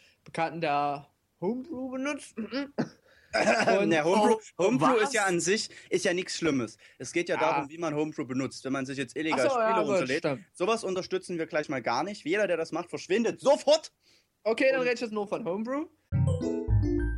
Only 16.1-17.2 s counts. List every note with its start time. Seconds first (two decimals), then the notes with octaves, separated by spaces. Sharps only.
16.12 F#2 C3 D#3
16.27 B4 C5
16.41 B3 E4 G#4 A4
16.68 A1 G#2
16.81 G1 D4 F4
16.98 A1 G6